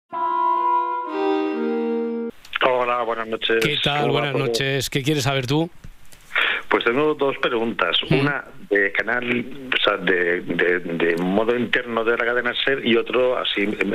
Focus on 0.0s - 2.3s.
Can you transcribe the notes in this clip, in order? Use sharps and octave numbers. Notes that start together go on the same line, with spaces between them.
E4 F4
B4
D#4 G4
A#3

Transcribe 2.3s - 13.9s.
Hola, buenas noches. ¿Qué tal? ¿Cómo va Buenas noches. ¿Qué quieres saber tú? Pues tengo dos preguntas. Una de canal, o sea, de, de- de modo interno de la cadena SER y otro así en,